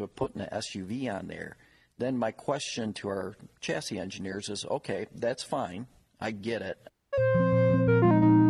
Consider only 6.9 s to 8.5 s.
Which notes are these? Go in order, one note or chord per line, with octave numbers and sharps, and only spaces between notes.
C#5
A#2 C5
F3
C4
A#2
F3 C4
A#2 A#4
F3 G#3 F4
D#4
A#2 D#4